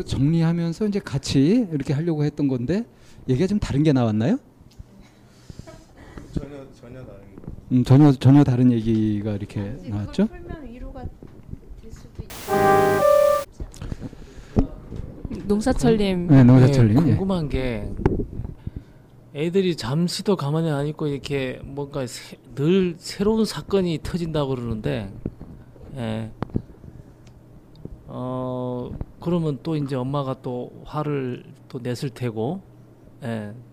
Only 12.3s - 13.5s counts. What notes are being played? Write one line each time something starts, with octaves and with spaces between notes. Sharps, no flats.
G#1 G2 G#3 G4
C#5 D5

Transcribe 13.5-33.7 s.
농사철님 네, 농사철님. 네, 예. 궁금한 게 애들이 잠시도 가만히 안 있고 이렇게 뭔가 새- 늘 새로운 사건이 터진다고 그러는데, 예. 어 그러면 또 이제 엄마가 또 화를 또 냈을 테고, 예.